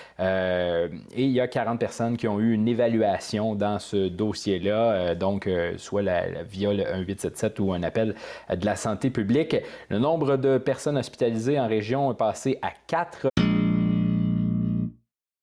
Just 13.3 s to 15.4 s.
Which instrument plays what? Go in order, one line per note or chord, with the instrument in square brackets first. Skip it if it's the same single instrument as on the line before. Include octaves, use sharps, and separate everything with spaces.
[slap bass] A#1 G#3